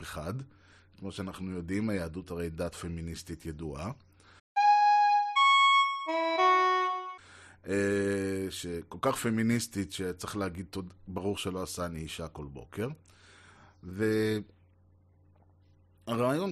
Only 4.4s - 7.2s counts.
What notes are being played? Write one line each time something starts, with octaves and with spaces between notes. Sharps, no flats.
G#5
C#6
E4
F#4